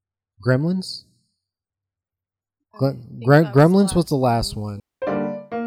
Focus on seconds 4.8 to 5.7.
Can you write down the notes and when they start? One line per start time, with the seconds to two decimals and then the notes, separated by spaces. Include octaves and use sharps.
5.02 C5
5.07 D3 G3 A#3 D5
5.52 A#3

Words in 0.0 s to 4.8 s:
Gremlins. Gre- think Gre- that Gremlins was the last one.